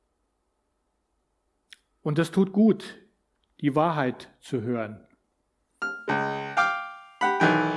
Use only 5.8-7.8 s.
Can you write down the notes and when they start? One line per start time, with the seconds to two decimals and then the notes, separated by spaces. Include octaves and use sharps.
5.82 F6
6.08 C#2 G#3
6.57 F5 G5 D6 F6
7.21 G4 F#5 B5
7.40 B1 D#3 E3 G5